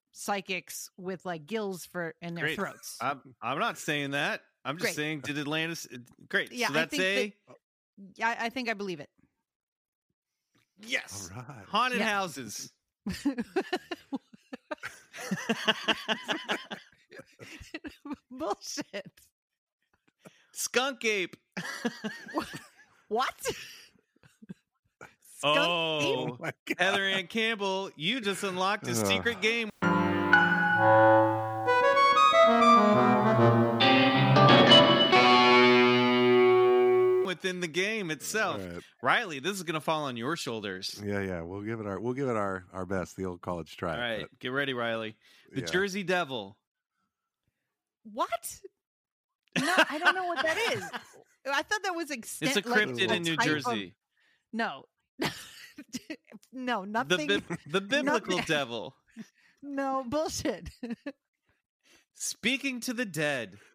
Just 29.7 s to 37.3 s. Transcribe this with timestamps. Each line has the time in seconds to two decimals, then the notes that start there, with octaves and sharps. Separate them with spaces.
29.82 G2 F3 F6
30.33 G#5 F#6
30.73 A2
31.67 B4
31.83 C#5
31.96 C#6
32.16 D#6
32.33 E5
32.47 A#3
32.61 D6
32.76 G#3
32.93 B2
33.24 A3
33.37 A#2
33.81 C4 C#4 G4
34.15 C2 C#3
34.36 A3 D4 G4
34.49 B1 A#2 C#4 F#4 C#5
34.67 C#2 C4 E4 C#5 D5 B5
35.12 F#4 B4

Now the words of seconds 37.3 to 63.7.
within the game itself. All right. Riley, this is going to fall on your shoulders. Yeah, yeah. We'll give it our we'll give it our our best. The old college try. All right, get ready, Riley. The yeah. Jersey Devil. What? No, I don't know what that is. Uh, I thought that was extent. It's a like, cryptid a in New type of- Jersey. no, no, The nothing. bi- the biblical nothing- devil. no bullshit. Speaking to the dead.